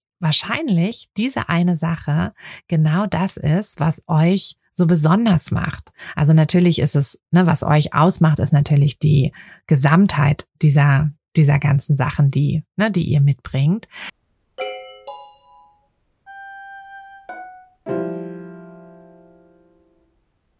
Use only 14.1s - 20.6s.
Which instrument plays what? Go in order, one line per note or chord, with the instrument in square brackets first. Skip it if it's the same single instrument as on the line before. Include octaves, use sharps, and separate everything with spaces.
[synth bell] G#4 E6 F#7 [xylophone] C5 F#5 D7
[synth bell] C#5 G#5 B5
[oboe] G5
[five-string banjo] F#5
[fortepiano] F3 G3 E4